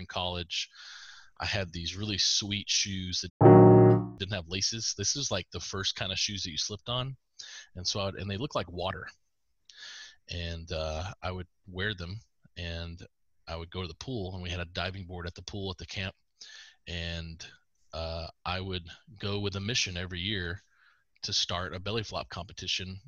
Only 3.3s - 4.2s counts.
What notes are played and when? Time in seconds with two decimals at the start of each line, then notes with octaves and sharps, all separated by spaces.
3.41 A#1 D#3 F#3